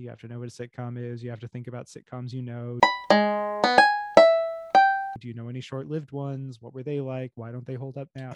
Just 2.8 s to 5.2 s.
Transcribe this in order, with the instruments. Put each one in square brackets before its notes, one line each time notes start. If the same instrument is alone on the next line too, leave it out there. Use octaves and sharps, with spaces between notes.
[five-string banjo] B5
G#3
B3
G#5
E5
G5